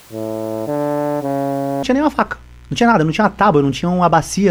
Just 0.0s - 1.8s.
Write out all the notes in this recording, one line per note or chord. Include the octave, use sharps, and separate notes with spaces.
A2
D3
C#3